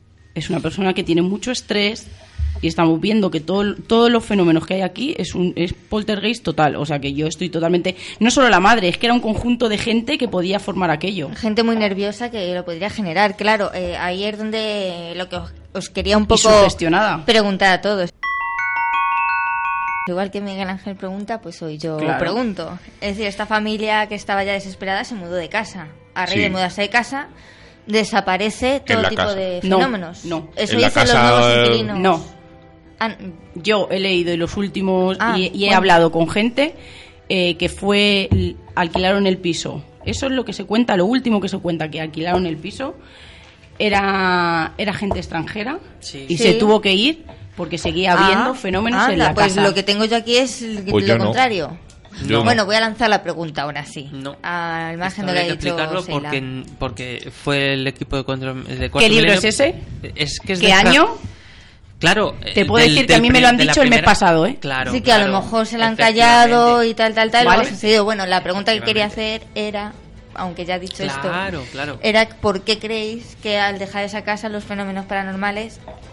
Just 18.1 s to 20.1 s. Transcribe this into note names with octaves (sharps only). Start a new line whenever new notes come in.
C#6 B6
A#5
F#6 C#7
A#5
C#6 D#7
A#5
E7
F#6
A#5
C#6 D#7
A#5
C#7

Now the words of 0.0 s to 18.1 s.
es una persona que tiene mucho estrés y estamos viendo que todo, todos los fenómenos que hay aquí es un es poltergeist total. O sea, que yo estoy totalmente... No solo la madre, es que era un conjunto de gente que podía formar aquello. Gente muy nerviosa que lo podría generar. Claro, eh, ahí es donde lo que os, os quería un Y poco sugestionada. preguntar a todos.